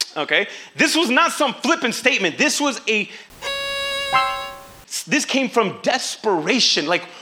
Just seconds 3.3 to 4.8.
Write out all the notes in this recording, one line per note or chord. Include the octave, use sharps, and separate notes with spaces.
C#5
G5 C6 E6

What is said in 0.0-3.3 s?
Okay? This was not some flippant statement. This was a,